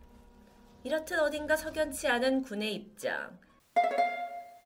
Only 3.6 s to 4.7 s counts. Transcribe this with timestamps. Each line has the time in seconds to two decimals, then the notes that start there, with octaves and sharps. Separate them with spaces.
3.76 F5
3.84 E5
3.91 C#5
3.98 F5